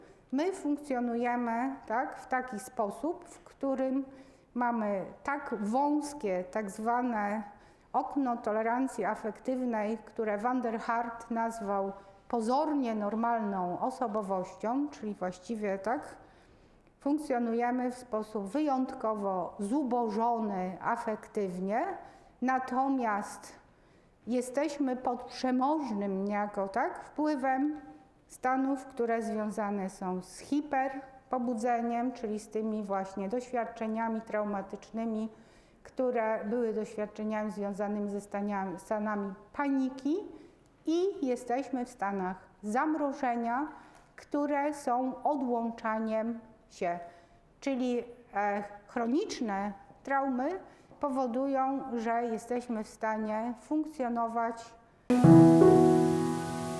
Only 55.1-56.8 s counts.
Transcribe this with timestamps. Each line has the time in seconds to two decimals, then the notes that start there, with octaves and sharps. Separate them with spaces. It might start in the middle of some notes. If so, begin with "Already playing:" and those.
Already playing: B3
55.24 E3
55.61 F#4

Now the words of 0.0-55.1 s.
my funkcjonujemy tak, w taki sposób, w którym mamy tak wąskie, tak zwane okno tolerancji afektywnej, które Van der Hart nazwał pozornie normalną osobowością, czyli właściwie tak, funkcjonujemy w sposób wyjątkowo zubożony afektywnie, natomiast jesteśmy pod przemożnym niejako tak, wpływem stanów, które związane są z hiperpobudzeniem, czyli z tymi właśnie doświadczeniami traumatycznymi, które były doświadczeniami związanymi ze stanami paniki i jesteśmy w stanach zamrożenia, które są odłączaniem się. Czyli e, chroniczne traumy powodują, że jesteśmy w stanie funkcjonować